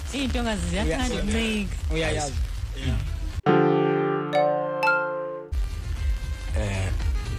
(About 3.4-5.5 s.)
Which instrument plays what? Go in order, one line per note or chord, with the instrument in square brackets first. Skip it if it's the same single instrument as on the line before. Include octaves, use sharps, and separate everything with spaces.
[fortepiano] D3 F3 [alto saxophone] G4
[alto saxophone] C5 [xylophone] D5 F#5
[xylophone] A5 F6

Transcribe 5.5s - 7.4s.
eh